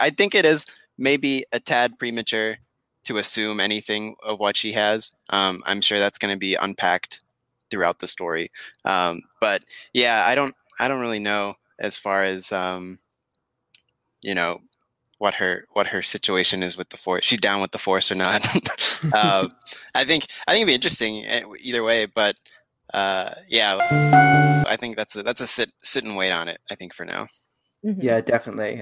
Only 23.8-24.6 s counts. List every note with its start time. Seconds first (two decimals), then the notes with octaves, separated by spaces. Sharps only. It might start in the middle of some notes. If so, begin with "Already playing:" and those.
Already playing: F5
23.91 D3
24.13 C#4 F#5
24.33 D3